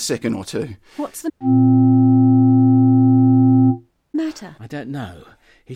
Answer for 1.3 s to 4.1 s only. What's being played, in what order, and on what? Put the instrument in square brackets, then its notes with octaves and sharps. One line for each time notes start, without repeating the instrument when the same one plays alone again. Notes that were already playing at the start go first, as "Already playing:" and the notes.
[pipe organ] A#2 C4